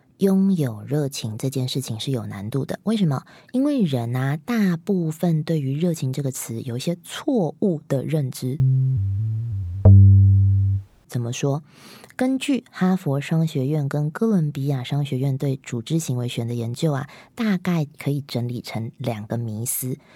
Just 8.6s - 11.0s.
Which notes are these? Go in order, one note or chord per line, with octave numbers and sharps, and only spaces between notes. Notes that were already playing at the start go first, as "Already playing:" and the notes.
Already playing: C3
G2
A2
A#2
G2
F2
G2
G2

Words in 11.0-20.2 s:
怎么说？根据哈佛商学院跟哥伦比亚商学院对组织行为学的研究啊，大概可以整理成两个迷思。